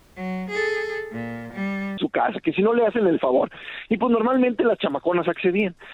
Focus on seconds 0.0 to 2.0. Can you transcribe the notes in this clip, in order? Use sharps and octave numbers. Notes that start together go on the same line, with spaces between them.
F#3
G#4 A4
A#2
G3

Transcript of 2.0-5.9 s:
su casa, que si no le hacen el favor. Y pues normalmente las chamaconas accedían,